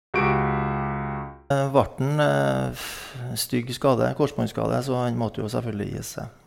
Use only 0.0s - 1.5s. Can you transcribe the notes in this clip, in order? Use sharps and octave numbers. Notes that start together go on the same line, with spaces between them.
C#2 F#4 G4 C#6 D7